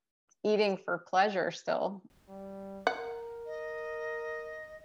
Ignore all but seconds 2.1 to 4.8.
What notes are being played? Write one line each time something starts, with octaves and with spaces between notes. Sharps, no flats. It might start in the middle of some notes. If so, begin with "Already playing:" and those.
G3
A#4 F#5
D#5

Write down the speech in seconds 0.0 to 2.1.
eating for pleasure still.